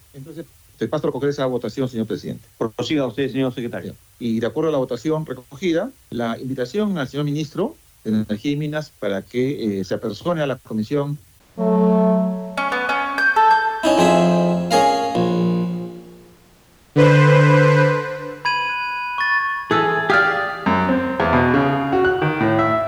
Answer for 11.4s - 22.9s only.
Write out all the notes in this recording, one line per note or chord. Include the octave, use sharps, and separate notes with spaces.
F#3 A3
C#4
B3
C#4
G6
A4
G6
C#4 D#4 E4
F2 C4 G#4 E5
C#4 G#4 A#4 F5
A#1
D3 B4 C5
B5 G#6 D#7 F#7
F#6
C#6 A6
E3 G#4 A4
G4 G#4 D5 F5 F6
F#2
C4
E2
B2
C#3
F#4
F#6
D#3
A2
E5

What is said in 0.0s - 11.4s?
Entonces, se pasa a recoger esa votación, señor presidente. Prosiga usted, señor secretario. Y de acuerdo a la votación recogida, la invitación al señor ministro de Energía y Minas para que eh, se apersone a la comisión